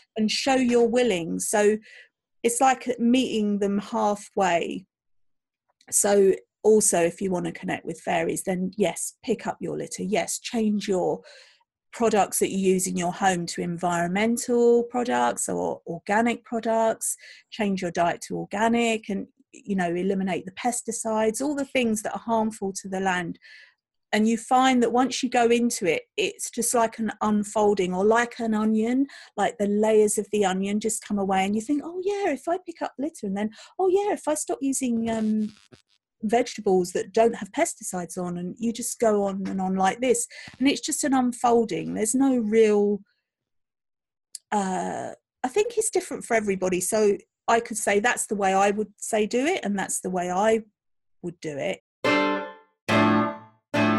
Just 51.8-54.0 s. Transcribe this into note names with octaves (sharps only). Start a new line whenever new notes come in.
G3 D4 A4 C5
A2 F3 A3 D4
A2 F3 A3 D4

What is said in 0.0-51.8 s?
and show you're willing. So it's like meeting them halfway. So also, if you want to connect with fairies, then yes, pick up your litter. Yes, change your products that you use in your home to environmental products or organic products change your diet to organic and you know eliminate the pesticides all the things that are harmful to the land and you find that once you go into it it's just like an unfolding or like an onion like the layers of the onion just come away and you think oh yeah if i pick up litter and then oh yeah if i stop using um, vegetables that don't have pesticides on and you just go on and on like this. And it's just an unfolding. There's no real uh i think it's different for everybody. So i could say that's the way i would say do it and that's the way i would do it.